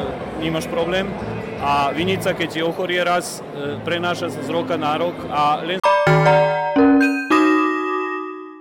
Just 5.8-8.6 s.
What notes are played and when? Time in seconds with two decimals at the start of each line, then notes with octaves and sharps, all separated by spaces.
5.84 D5 A#5 B5 D6
6.07 D#3 F#4 G5 F6 A6 C#7
6.26 D5 F#5 A#5
6.76 C#4 A#4
7.01 G6 D#7
7.30 D#4 F#4 D6 D#6 A#6 E7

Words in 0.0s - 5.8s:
nemáš problém. A vinica, keď ti ochorie raz, e, prenáša sa z roka na rok a len